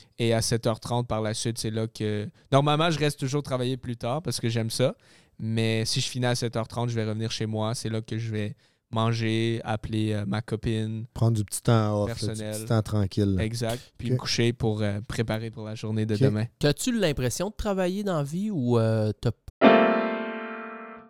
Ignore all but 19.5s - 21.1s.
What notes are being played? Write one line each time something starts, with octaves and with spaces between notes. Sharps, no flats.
G3 A3 A#3 C4 F4 E5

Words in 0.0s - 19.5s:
Et à 7h30, par la suite, c'est là que. Normalement, je reste toujours travailler plus tard parce que j'aime ça. Mais si je finis à 7h30, je vais revenir chez moi. C'est là que je vais manger, appeler euh, ma copine. Prendre du petit temps off, là, du Personnel. petit temps tranquille. là. Exact. Puis me coucher pour euh, préparer pour la journée de demain. T'as-tu l'impression de travailler dans la vie ou euh,